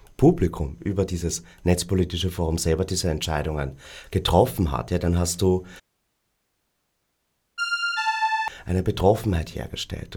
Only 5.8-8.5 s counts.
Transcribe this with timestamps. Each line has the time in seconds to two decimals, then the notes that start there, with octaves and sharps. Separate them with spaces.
7.58 F6
7.96 A5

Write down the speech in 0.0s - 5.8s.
Publikum über dieses netzpolitische Forum selber diese Entscheidungen getroffen hat, ja, dann hast du